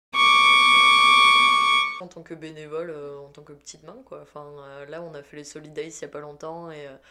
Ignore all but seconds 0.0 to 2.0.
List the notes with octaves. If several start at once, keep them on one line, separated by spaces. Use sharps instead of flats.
C#6 D6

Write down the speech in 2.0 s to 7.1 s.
en tant que bénévole, euh, en tant que petite main quoi. Enfin là on a fait les Solid Days il y a pas longtemps et